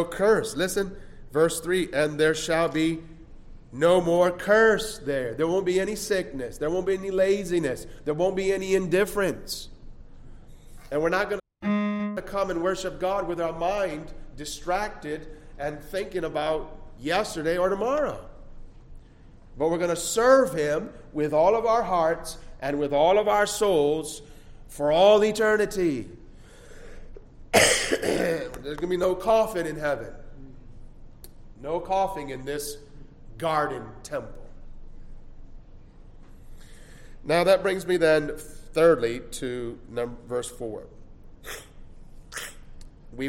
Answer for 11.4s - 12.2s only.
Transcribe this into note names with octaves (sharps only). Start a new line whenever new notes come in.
G#3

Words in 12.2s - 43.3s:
to come and worship God with our mind distracted and thinking about yesterday or tomorrow. But we're going to serve Him with all of our hearts and with all of our souls for all eternity. There's going to be no coughing in heaven, no coughing in this garden temple. Now, that brings me then, thirdly, to number, verse 4. We